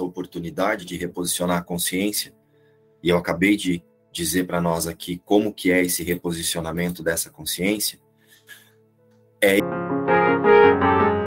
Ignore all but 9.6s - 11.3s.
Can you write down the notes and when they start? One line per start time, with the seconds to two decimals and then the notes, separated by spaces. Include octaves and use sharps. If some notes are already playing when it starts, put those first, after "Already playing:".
Already playing: C#3 F3
9.72 F3
9.90 C#3
10.08 F3 G#4 A#4
10.27 C#3
10.44 G#3 G#4 A#4
10.63 F#2
10.81 F#2 G4 A4
11.00 G#3